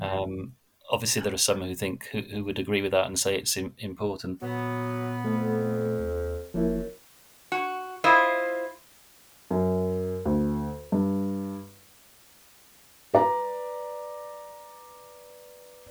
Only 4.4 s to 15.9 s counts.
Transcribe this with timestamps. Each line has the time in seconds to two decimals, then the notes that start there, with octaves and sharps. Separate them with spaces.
4.42 A#2 F#3 B3
5.24 F2 A3
5.99 D#2
6.54 F1 F#2 F3 A#3 E4
7.52 F#4
8.04 E4 F4 C5 D#5
9.51 F#2
10.25 D2
10.92 G2
13.14 B4 D5 A#5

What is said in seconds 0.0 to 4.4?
Um, obviously, there are some who think who, who would agree with that and say it's important.